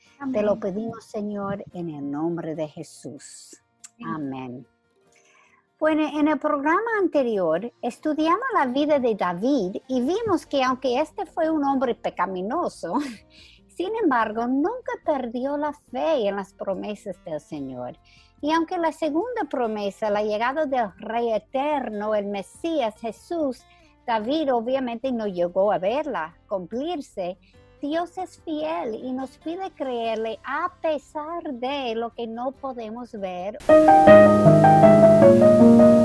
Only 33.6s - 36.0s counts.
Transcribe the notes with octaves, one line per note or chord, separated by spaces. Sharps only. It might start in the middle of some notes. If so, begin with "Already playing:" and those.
D#4 D#5
G5
G#2 D#5
D#5
D#3 E5
G5
G#2 E5
E5
A#2 C#5
D#5
A#3
D#5